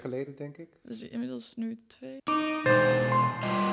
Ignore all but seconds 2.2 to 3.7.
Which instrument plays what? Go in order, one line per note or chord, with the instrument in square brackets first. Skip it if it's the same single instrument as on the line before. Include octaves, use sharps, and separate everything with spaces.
[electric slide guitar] D#4 [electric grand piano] D6
[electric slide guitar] B2 G#3 [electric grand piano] C5 A6
[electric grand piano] C6
[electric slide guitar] G3 F4 D#5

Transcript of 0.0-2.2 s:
geleden, denk ik. dus inmiddels nu twee